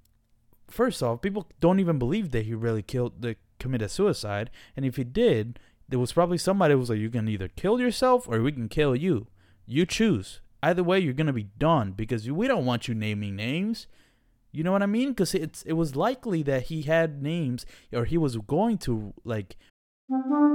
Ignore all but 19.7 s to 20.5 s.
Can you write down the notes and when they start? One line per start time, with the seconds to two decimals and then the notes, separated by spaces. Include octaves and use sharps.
20.09 C4
20.29 D4